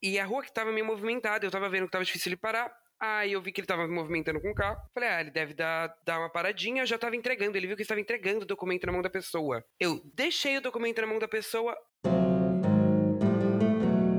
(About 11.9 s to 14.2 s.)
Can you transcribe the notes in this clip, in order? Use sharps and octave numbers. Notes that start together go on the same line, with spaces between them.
D2 C3 F3 F#3
G#2 D#3 F#3
A2 F3 G3
G3
A3
E2 B2 F#3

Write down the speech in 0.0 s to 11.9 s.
E a rua que tava meio movimentada, eu tava vendo que tava difícil ele parar. Aí eu vi que ele tava movimentando com o carro. Falei, ah, ele deve dar, dar uma paradinha. Eu já tava entregando. Ele viu que estava entregando o documento na mão da pessoa. Eu deixei o documento na mão da pessoa.